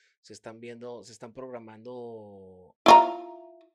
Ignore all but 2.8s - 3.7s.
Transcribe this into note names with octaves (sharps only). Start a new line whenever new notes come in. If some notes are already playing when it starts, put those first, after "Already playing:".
E4 F4 A#5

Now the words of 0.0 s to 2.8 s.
Se están viendo, se están programando